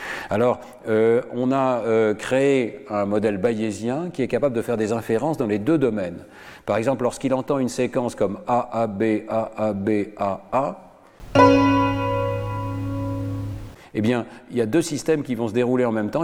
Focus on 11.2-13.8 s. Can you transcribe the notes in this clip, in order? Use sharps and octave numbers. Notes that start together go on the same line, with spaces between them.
G#2 C#4 B4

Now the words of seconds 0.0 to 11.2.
Alors, euh, on a euh, créé un modèle bayésien qui est capable de faire des inférences dans les deux domaines. Par exemple, lorsqu'il entend une séquence comme A, A, B, A, A, B, A, A,